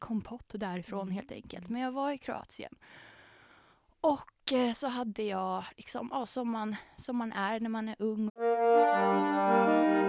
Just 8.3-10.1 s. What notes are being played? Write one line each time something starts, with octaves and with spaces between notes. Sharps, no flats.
A#3
A#3
D4
G3
D4
G3
A#3
D#4
G3